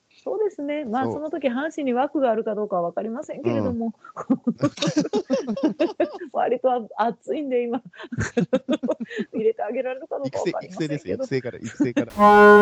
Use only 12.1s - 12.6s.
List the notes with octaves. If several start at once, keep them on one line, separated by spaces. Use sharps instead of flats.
G#3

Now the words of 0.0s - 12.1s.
そうですね。まあその時阪神に枠があるかどうかはわかりませんけれども、割と暑いんで今、入れてあげられるかどう。うか育成、わかりません育成ですよ、けど育。成から、育成から。